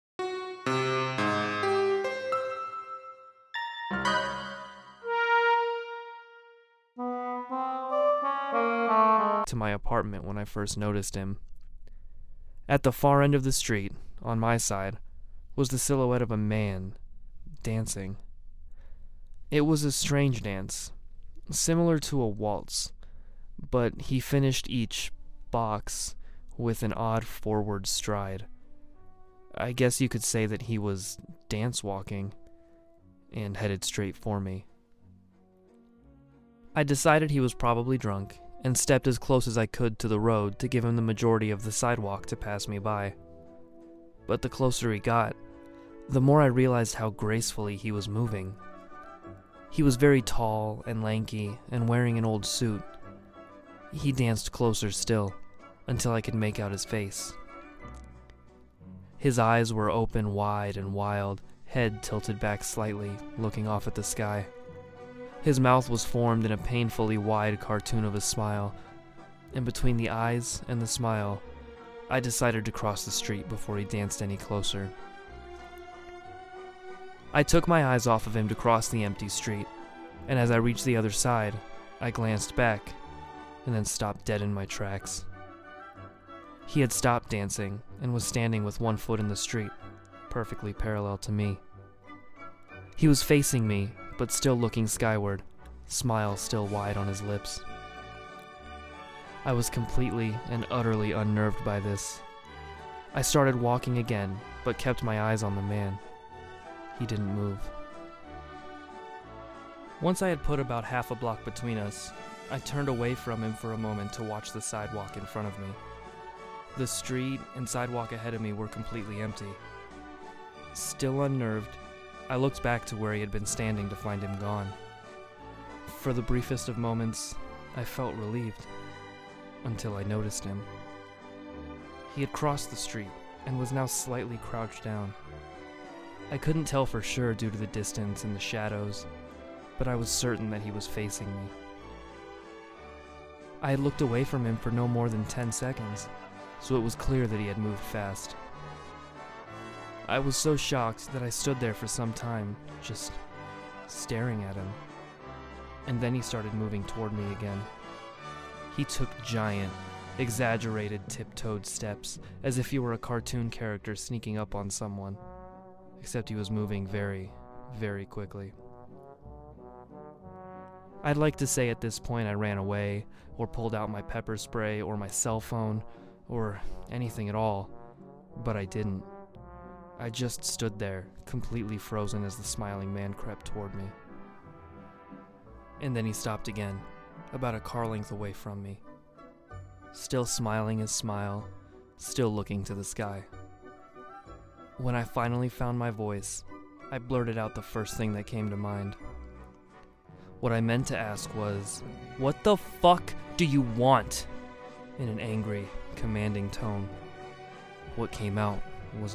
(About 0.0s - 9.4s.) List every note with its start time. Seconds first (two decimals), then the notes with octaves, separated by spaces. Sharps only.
0.19 F#4
0.66 C3
1.18 G#2
1.63 G4
2.04 C5
2.32 E6
3.54 A#5 A6
3.91 C2 F6
4.05 C#5 D#5 B5 F#6 G6
5.04 A#4
6.98 B3
7.51 C4
7.91 D5
8.23 C#4
8.53 A#3
8.88 A3
9.19 G#3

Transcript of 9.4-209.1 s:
to my apartment when I first noticed him. At the far end of the street, on my side, was the silhouette of a man dancing. It was a strange dance, similar to a waltz, but he finished each box with an odd forward stride. I guess you could say that he was dance walking and headed straight for me. I decided he was probably drunk and stepped as close as I could to the road to give him the majority of the sidewalk to pass me by. But the closer he got, the more I realized how gracefully he was moving. He was very tall and lanky and wearing an old suit. He danced closer still until I could make out his face. His eyes were open wide and wild, head tilted back slightly, looking off at the sky. His mouth was formed in a painfully wide cartoon of a smile, and between the eyes and the smile, I decided to cross the street before he danced any closer. I took my eyes off of him to cross the empty street, and as I reached the other side, I glanced back and then stopped dead in my tracks. He had stopped dancing and was standing with one foot in the street, perfectly parallel to me. He was facing me, but still looking skyward, smile still wide on his lips. I was completely and utterly unnerved by this. I started walking again, but kept my eyes on the man. He didn't move. Once I had put about half a block between us, I turned away from him for a moment to watch the sidewalk in front of me. The street and sidewalk ahead of me were completely empty. Still unnerved, I looked back to where he had been standing to find him gone. For the briefest of moments, I felt relieved, until I noticed him. He had crossed the street and was now slightly crouched down. I couldn't tell for sure due to the distance and the shadows, but I was certain that he was facing me. I had looked away from him for no more than 10 seconds, so it was clear that he had moved fast. I was so shocked that I stood there for some time, just staring at him. And then he started moving toward me again. He took giant, exaggerated, tiptoed steps, as if he were a cartoon character sneaking up on someone. Except he was moving very, very quickly. I'd like to say at this point I ran away, or pulled out my pepper spray, or my cell phone, or anything at all, but I didn't. I just stood there, completely frozen as the smiling man crept toward me. And then he stopped again, about a car length away from me. Still smiling his smile, still looking to the sky. When I finally found my voice, I blurted out the first thing that came to mind. What I meant to ask was, What the fuck do you want? in an angry, commanding tone. What came out was